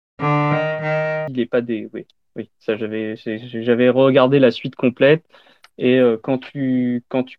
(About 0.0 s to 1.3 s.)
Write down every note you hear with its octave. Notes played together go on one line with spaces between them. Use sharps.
D3
D#3
D#3